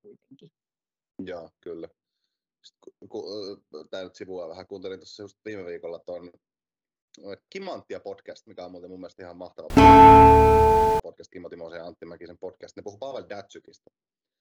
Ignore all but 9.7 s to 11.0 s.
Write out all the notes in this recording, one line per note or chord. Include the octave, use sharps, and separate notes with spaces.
D1 A3 C#4 A4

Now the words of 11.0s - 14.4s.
podcast, Kimmo Timosen ja Antti Mäkisen podcast. Ne puhuu Pavel Datsukista.